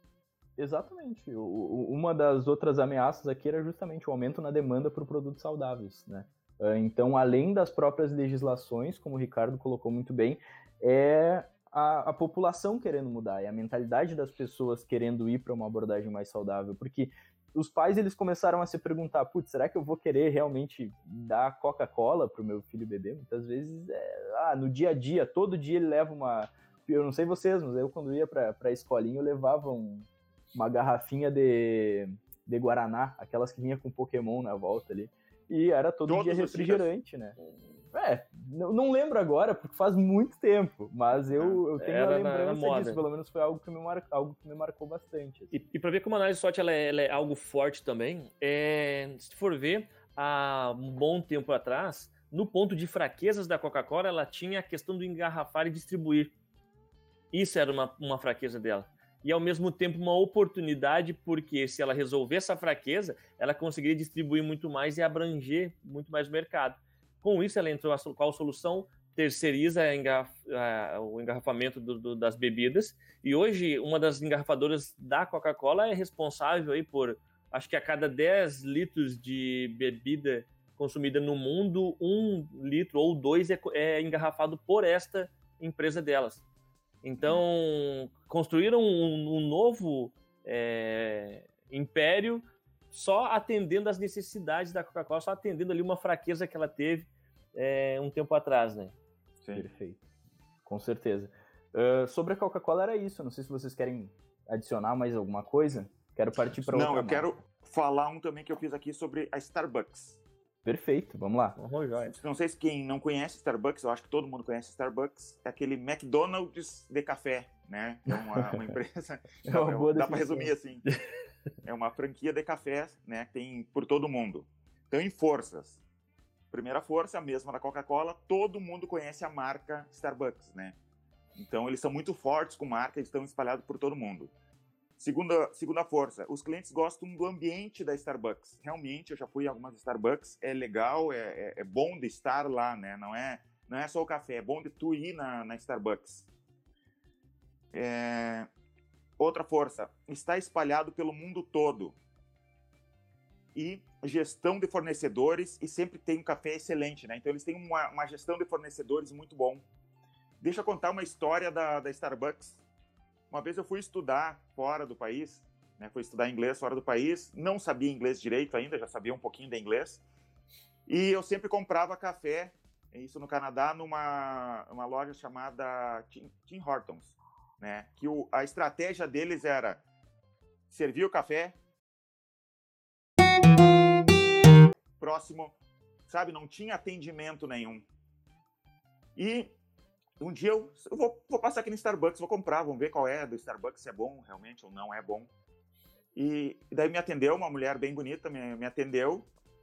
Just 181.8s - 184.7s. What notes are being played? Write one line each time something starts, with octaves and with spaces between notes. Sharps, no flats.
F#4
E3
F4
G4
D#3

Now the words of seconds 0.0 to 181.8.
exatamente. O, o, uma das outras ameaças aqui era justamente o aumento na demanda por produtos saudáveis, né? Ah, então, além das próprias legislações, como o Ricardo colocou muito bem, é a, a população querendo mudar, é a mentalidade das pessoas querendo ir para uma abordagem mais saudável, porque os pais eles começaram a se perguntar, putz, será que eu vou querer realmente dar Coca-Cola para o meu filho beber? Muitas vezes, é, ah, no dia a dia, todo dia ele leva uma, eu não sei vocês, mas eu quando ia para a escolinha eu levava um, uma garrafinha de, de Guaraná, aquelas que vinha com Pokémon na volta ali. E era todo Todos dia refrigerante, né? É, não lembro agora, porque faz muito tempo, mas eu, eu tenho era a lembrança disso, pelo menos foi algo que me, mar, algo que me marcou bastante. Assim. E, e para ver como a análise SWOT ela é, ela é, algo forte também, é, se for ver, há um bom tempo atrás, no ponto de fraquezas da Coca-Cola, ela tinha a questão do engarrafar e distribuir. Isso era uma, uma fraqueza dela e ao mesmo tempo uma oportunidade, porque se ela resolver essa fraqueza, ela conseguiria distribuir muito mais e abranger muito mais o mercado. Com isso, ela entrou a solução terceiriza o engarrafamento do, do, das bebidas e hoje uma das engarrafadoras da Coca-Cola é responsável aí por acho que a cada 10 litros de bebida consumida no mundo, um litro ou dois é, é engarrafado por esta empresa delas. Então, construíram um, um novo é, império só atendendo às necessidades da Coca-Cola, só atendendo ali uma fraqueza que ela teve é, um tempo atrás, né? Sim. Perfeito. Com certeza. Uh, sobre a Coca-Cola era isso. Não sei se vocês querem adicionar mais alguma coisa. Quero partir para outra. Não, eu quero falar um também que eu fiz aqui sobre a Starbucks. Perfeito, vamos lá. Não sei se quem não conhece Starbucks, eu acho que todo mundo conhece Starbucks, é aquele McDonald's de café, né? É uma, uma empresa. é uma boa dá para resumir assim. É uma franquia de café, né? Que tem por todo mundo. Então, em forças. Primeira força, a mesma da Coca-Cola, todo mundo conhece a marca Starbucks, né? Então, eles são muito fortes com marca, eles estão espalhados por todo mundo. Segunda, segunda força, os clientes gostam do ambiente da Starbucks. Realmente, eu já fui em algumas Starbucks, é legal, é, é, é bom de estar lá, né? Não é, não é só o café, é bom de tu ir na, na Starbucks. É... Outra força, está espalhado pelo mundo todo. E gestão de fornecedores, e sempre tem um café excelente, né? Então eles têm uma, uma gestão de fornecedores muito bom. Deixa eu contar uma história da, da Starbucks. Uma vez eu fui estudar fora do país, né? Fui estudar inglês fora do país, não sabia inglês direito ainda, já sabia um pouquinho de inglês. E eu sempre comprava café, isso no Canadá, numa uma loja chamada Tim, Tim Hortons né? Que o, a estratégia deles era servir o café